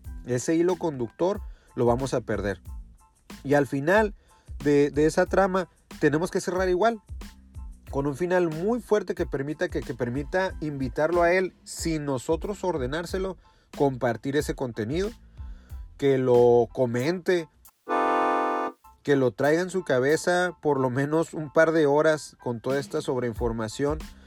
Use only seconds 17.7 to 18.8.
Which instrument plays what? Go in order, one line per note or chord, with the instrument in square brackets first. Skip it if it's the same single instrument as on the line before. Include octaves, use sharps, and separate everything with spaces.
[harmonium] C4 D#4 F4 G4 A4 B4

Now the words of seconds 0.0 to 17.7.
ese hilo conductor, lo vamos a perder. Y al final de, esa trama tenemos que cerrar igual, con un final muy fuerte que permita, que, que permita invitarlo a él sin nosotros ordenárselo, compartir ese contenido, que lo comente,